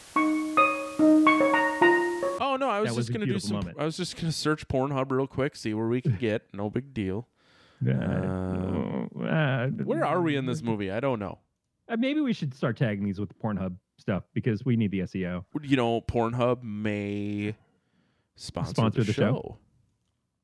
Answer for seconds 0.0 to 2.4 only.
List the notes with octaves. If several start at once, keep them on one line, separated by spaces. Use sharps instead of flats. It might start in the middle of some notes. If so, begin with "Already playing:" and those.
D#4 C#6
C#5 D#6
D#4
C#6
C#5
A#5
F4 A#5
C#5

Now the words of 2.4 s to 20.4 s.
Oh no, I was That just going to do some. moment. I was just going to search Pornhub real quick, see where we could get. No big deal. Uh, Uh, Where are we in this movie? I don't know. Uh, maybe we should start tagging these with Pornhub stuff because we need the SEO. You know, Pornhub may sponsor, Sponsor the, the show.